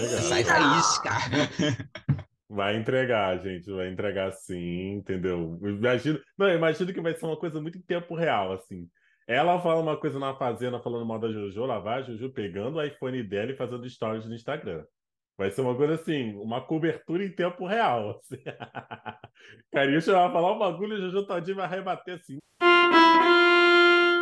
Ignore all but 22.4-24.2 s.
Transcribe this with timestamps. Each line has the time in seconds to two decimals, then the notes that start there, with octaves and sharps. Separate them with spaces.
22.62 F4
22.93 E4
23.24 F4